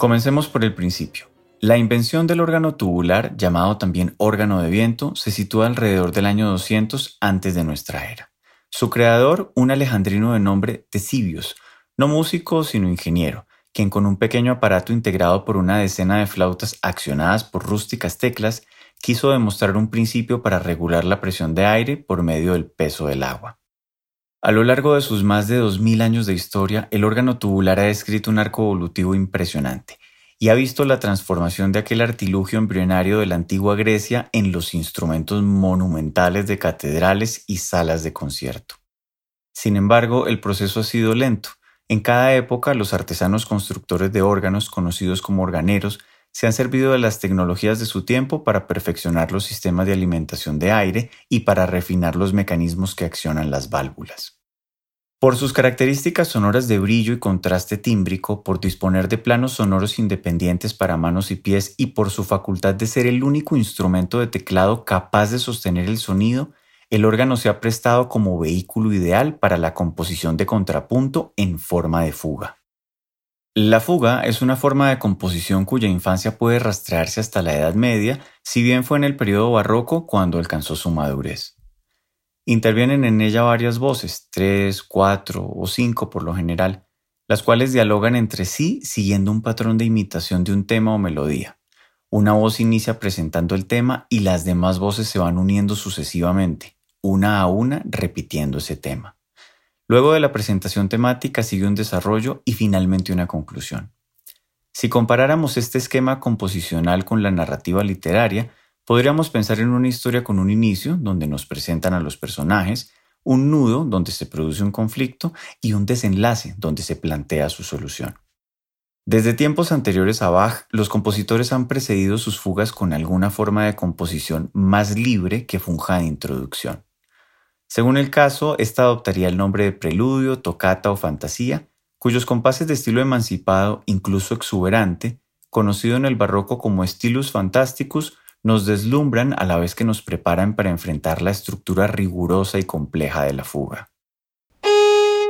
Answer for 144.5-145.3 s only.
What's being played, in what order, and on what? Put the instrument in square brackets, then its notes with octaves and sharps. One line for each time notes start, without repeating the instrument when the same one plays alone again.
[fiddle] G#4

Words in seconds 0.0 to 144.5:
Comencemos por el principio. La invención del órgano tubular, llamado también órgano de viento, se sitúa alrededor del año 200 antes de nuestra era. Su creador, un alejandrino de nombre Tesibios, no músico sino ingeniero, quien con un pequeño aparato integrado por una decena de flautas accionadas por rústicas teclas, quiso demostrar un principio para regular la presión de aire por medio del peso del agua. A lo largo de sus más de 2.000 años de historia, el órgano tubular ha descrito un arco evolutivo impresionante, y ha visto la transformación de aquel artilugio embrionario de la antigua Grecia en los instrumentos monumentales de catedrales y salas de concierto. Sin embargo, el proceso ha sido lento. En cada época, los artesanos constructores de órganos, conocidos como organeros, se han servido de las tecnologías de su tiempo para perfeccionar los sistemas de alimentación de aire y para refinar los mecanismos que accionan las válvulas. Por sus características sonoras de brillo y contraste tímbrico, por disponer de planos sonoros independientes para manos y pies y por su facultad de ser el único instrumento de teclado capaz de sostener el sonido, el órgano se ha prestado como vehículo ideal para la composición de contrapunto en forma de fuga. La fuga es una forma de composición cuya infancia puede rastrearse hasta la Edad Media, si bien fue en el periodo barroco cuando alcanzó su madurez. Intervienen en ella varias voces, tres, cuatro o cinco por lo general, las cuales dialogan entre sí siguiendo un patrón de imitación de un tema o melodía. Una voz inicia presentando el tema y las demás voces se van uniendo sucesivamente, una a una repitiendo ese tema. Luego de la presentación temática sigue un desarrollo y finalmente una conclusión. Si comparáramos este esquema composicional con la narrativa literaria, Podríamos pensar en una historia con un inicio, donde nos presentan a los personajes, un nudo, donde se produce un conflicto, y un desenlace, donde se plantea su solución. Desde tiempos anteriores a Bach, los compositores han precedido sus fugas con alguna forma de composición más libre que funja de introducción. Según el caso, esta adoptaría el nombre de preludio, tocata o fantasía, cuyos compases de estilo emancipado, incluso exuberante, conocido en el barroco como stilus fantasticus, nos deslumbran a la vez que nos preparan para enfrentar la estructura rigurosa y compleja de la fuga.